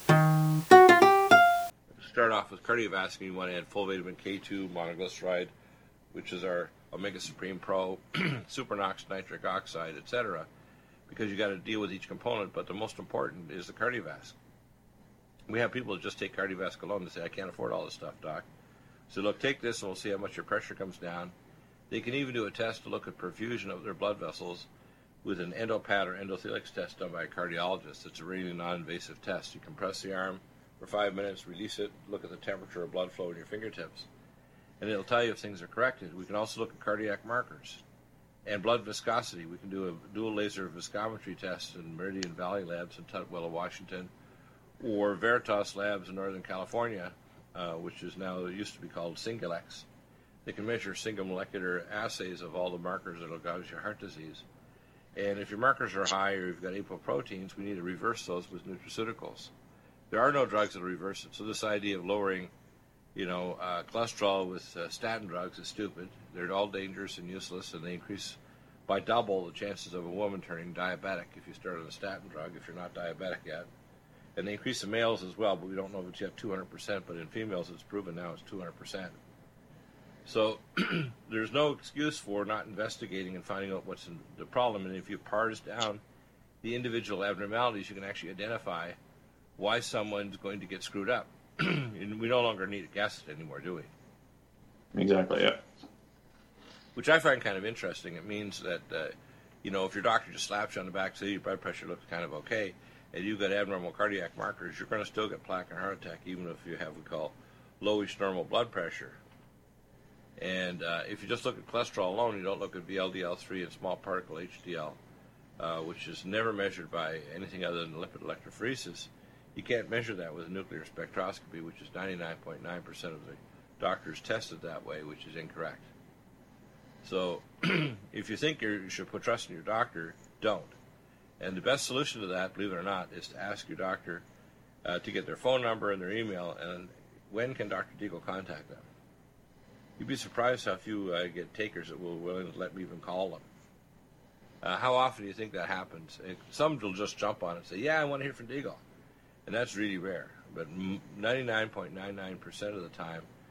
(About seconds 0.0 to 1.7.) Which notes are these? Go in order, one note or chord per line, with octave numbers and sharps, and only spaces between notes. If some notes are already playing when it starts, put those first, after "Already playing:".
D#3
F#4
F4
G4
F5